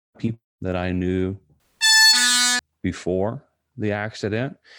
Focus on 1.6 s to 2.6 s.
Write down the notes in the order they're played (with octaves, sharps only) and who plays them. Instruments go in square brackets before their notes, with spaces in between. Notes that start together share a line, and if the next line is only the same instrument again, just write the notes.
[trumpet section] A5
B3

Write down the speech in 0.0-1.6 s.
people that I knew